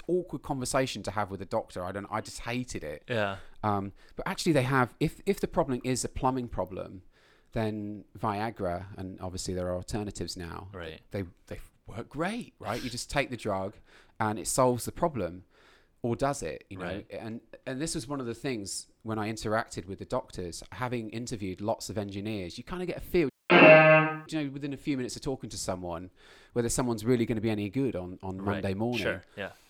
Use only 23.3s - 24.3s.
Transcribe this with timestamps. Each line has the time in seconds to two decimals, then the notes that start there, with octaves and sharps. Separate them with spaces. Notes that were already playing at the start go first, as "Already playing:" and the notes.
23.51 F3
23.57 C#3
23.62 D#3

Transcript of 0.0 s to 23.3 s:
awkward conversation to have with a doctor. I don't. I just hated it. Yeah. Um, but actually, they have. If if the problem is a plumbing problem, then Viagra, and obviously there are alternatives now. Right. They they work great, right? You just take the drug, and it solves the problem, or does it? You know. Right. And and this was one of the things when I interacted with the doctors, having interviewed lots of engineers, you kind of get a feel.